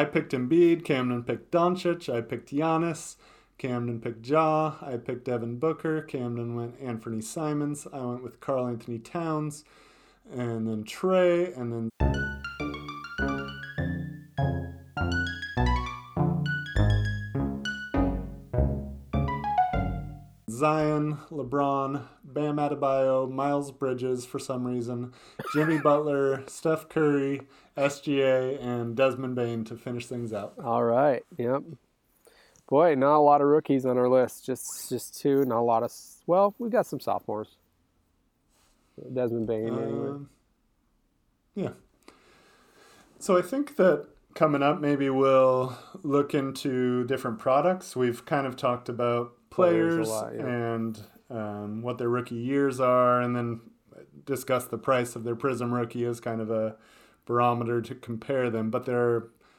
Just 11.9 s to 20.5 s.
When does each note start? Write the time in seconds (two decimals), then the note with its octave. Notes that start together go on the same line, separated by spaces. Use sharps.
12.00 C#2 B2 A5
12.14 F#6
12.44 F6
12.60 D2 D3 D6
12.74 C#6
12.88 D6
13.04 F6
13.18 C#2 C#3 F#6
13.28 D6
13.38 F6
13.48 F#6
13.63 G#6
13.78 F2 D3 A6
14.38 F2 C#3 G#6
14.97 F2 D3 F6
15.12 F#6
15.27 G#6
15.42 G#6
15.57 B1 B2 A5
15.66 B5
15.76 C#6
15.86 D6
16.17 F2 D3
16.46 F#6
16.66 G#6
16.75 G#1 G#2 A6
16.90 G#6
17.05 G#6
17.35 C#2 C#3
17.65 F#6
17.94 G#1 F#2 C#3
18.54 C#2 B2
19.13 D2 C#3 D6
19.28 B5
19.44 G#5
19.58 F#5
19.73 G#1 F#2 D3 F5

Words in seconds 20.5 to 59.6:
Zion, LeBron, Bam Adebayo, Miles Bridges for some reason, Jimmy Butler, Steph Curry, SGA, and Desmond Bane to finish things out. All right. Yep. Boy, not a lot of rookies on our list. Just just two. Not a lot of. Well, we've got some sophomores. Desmond Bane. anyway. Um, yeah. So I think that coming up, maybe we'll look into different products. We've kind of talked about Players players, lot, yeah. and um, what their rookie years are, and then discuss the price of their Prism rookie as kind of a barometer to compare them. But there are,